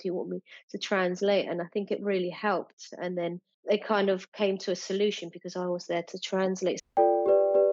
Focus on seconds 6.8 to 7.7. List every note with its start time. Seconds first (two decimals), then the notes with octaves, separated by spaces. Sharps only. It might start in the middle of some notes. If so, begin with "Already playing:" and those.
6.97 F4 A4 D5 G5
7.26 G4 B4 D5
7.54 G4 B4 D5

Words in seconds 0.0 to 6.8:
Do you want me to translate?" And I think it really helped. And then they kind of came to a solution because I was there to translate.